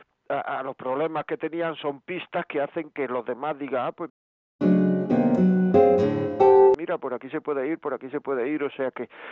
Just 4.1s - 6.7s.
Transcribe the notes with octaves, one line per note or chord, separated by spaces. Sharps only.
C#3 F#3 G#3 A3 D4
C3 D#3 A#3 B3 C#4 D4
F#3
C4 G#4 C5 C#5 F5
A2 D3
G4 A4 C5 F#5 G5 A5